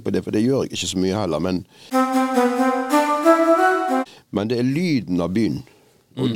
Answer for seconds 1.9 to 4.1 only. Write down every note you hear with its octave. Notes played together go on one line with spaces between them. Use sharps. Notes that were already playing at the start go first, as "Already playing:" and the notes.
C4
C4
B3
C4
D4
E4
E4
F#4
C4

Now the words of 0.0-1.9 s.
på det, for det gjør jeg ikke så mye heller, men,